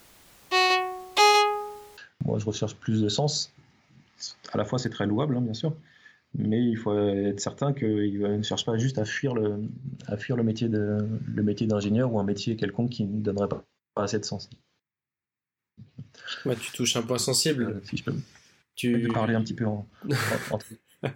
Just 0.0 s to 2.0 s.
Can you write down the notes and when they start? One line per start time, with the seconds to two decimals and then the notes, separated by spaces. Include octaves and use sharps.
0.52 F#4
1.17 G#4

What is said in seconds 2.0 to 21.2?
moi je recherche plus de sens. À la fois c'est très louable, hein, bien sûr, mais il faut être certain qu'ils ne cherchent pas juste à fuir le, à fuir le métier de, le métier d'ingénieur ou un métier quelconque qui ne donnerait pas, assez de sens. Ouais, tu touches un point sensible. Euh, si je peux, tu... parler un petit peu en,